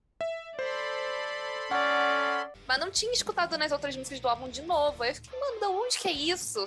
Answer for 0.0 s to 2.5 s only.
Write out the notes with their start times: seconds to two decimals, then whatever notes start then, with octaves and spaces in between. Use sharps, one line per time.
0.21 E5
0.59 A4 C5 D5 B5 C6
1.71 C#4 D5 F#5